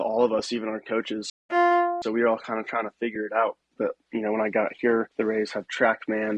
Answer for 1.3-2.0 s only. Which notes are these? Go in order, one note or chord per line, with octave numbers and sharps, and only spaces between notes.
F4